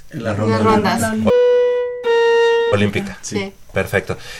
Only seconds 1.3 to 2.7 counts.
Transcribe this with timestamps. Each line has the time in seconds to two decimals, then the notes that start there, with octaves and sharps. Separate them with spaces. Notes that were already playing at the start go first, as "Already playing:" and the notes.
Already playing: B4
2.05 A#4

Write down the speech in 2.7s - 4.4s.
Olímpica. sí. Perfecto.